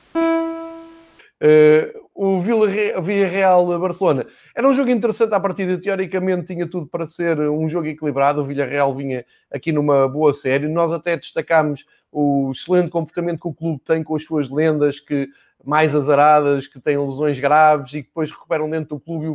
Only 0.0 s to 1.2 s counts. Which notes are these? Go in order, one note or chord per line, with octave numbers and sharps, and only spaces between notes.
E4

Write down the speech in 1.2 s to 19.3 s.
Uh, o Villarreal-Barcelona era um jogo interessante à partida, teoricamente tinha tudo para ser um jogo equilibrado. O Villarreal vinha aqui numa boa série. Nós até destacámos o excelente comportamento que o clube tem com as suas lendas que mais azaradas, que têm lesões graves e que depois recuperam dentro do clube e o